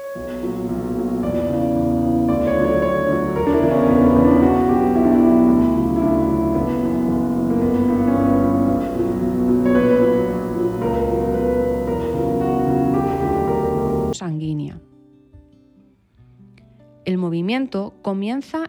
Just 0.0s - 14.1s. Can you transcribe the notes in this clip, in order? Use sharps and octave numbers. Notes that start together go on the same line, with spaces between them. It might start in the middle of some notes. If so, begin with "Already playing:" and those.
Already playing: C#5
B1
A#2 F#3
B1
A#2 F#3
E2 D5
C#3 E3
E2
C#3 E3
D2 D5
C#5
D3 F#3
C#5
D2 C#5
D3 F#3
E1 A#4
D4
E4
E2 C#3 E3
C#4
E1 B3
B3
E2 C#3 E3
D4
B1 F#4
B2 F#3 G4
B1 E4
D4
E4
B2 F#3
D2
C#3 F#3
E4
D2 D4
C#3 F#3
F#1 B3
F#2 E3
F#1
F#2 E3
A#3
G1 B3
G2 E3
C#4
G1 B3
G2 E3
B1
B2 F#3
B1
B2 F#3
C#5
A#1 B4
A#2 F#3
A#1
A#2 F#3
C#2 A#4
B2 F#3
C#2 B4
B2 F#3
E2 A#4
C#3 F#3
E2 F#4
C#3 F#3
E1 G4
D2 D3 F#3 G4
E1 A#4
D2 D3 F#3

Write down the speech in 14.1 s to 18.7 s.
sanguínea. El movimiento comienza